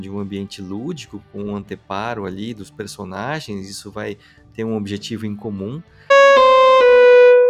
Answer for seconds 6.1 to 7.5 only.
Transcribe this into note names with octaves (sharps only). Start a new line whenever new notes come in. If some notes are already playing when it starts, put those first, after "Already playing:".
Already playing: C#5
C5
B4